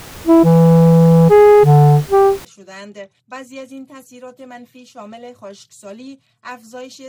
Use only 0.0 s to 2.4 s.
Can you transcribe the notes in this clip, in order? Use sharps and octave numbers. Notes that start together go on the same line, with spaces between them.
E4
E3
G#4
D3
G4